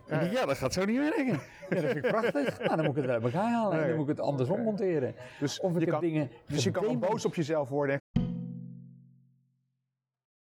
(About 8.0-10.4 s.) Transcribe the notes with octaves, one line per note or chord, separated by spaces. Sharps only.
C3 F3 A#3 B3